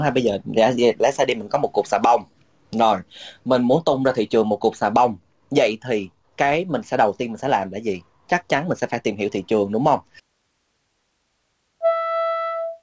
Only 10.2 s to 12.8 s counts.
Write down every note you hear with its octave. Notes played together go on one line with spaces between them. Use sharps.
E5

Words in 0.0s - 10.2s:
ha bây giờ lẽ lẽ đi mình có một cục xà bông. Rồi mình muốn tung ra thị trường một cục xà bông. Vậy thì cái mình sẽ đầu tiên mình sẽ làm là gì? Chắc chắn mình sẽ phải tìm hiểu thị trường đúng không?